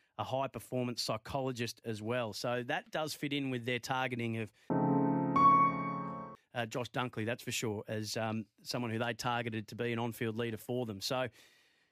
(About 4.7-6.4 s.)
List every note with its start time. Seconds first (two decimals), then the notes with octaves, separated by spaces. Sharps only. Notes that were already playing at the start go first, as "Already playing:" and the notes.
Already playing: C#3 F3 A3 C4 D#4
5.36 C#6